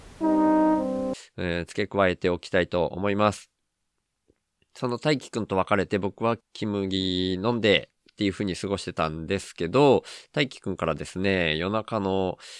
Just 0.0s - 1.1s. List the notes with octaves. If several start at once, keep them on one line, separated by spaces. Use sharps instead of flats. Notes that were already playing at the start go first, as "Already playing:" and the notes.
G2 G3 C4 D#4
C4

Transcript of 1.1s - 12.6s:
えー、付け加えておきたいと思います。その大輝くんと別れて僕はキムギ飲んでっていう風に過ごしてたんですけど、大輝くんからですね、夜中の